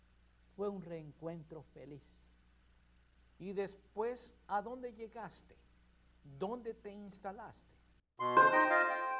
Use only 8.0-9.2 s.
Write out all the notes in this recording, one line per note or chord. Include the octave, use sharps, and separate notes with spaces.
B2 C6
C5
D#4 D#5 G5
F4 D#5 F5
G5